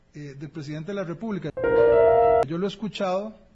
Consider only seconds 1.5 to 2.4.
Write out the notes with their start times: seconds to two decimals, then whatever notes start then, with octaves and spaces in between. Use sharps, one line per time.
1.57 C5
1.64 A#4
1.78 D5
1.92 E5
2.07 F5
2.22 E5